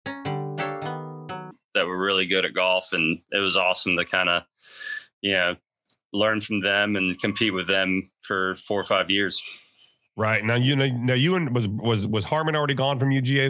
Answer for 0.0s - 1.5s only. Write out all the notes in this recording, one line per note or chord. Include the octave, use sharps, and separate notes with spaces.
C#4 A#5
D3 G3
A#3 D4 G4 A4 C#5 F5
D#3 B3
F#3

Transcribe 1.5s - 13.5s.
that were really good at golf, and it was awesome to kind of you know learn from them and compete with them for four or five years. Right now, you know, now you and was was was Harman already gone from UGA